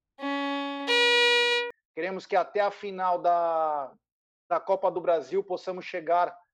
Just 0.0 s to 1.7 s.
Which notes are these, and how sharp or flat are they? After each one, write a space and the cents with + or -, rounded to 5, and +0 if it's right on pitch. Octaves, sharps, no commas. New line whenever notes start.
C#4 +20
B4 -45